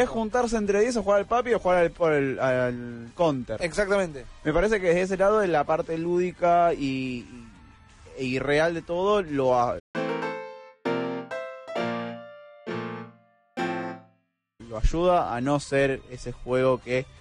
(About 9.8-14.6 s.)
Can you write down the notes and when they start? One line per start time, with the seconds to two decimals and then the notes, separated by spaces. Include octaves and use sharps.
9.95 E3 A3 C4 C5
10.09 A#4
10.22 A4 C5
10.85 C3 F3 A#3 A#4 D5
11.31 C5 E5
11.68 E5
11.75 A#2 F3 A#3 D5 F5
12.67 A#2 F3 A3
13.57 A2 F3 C4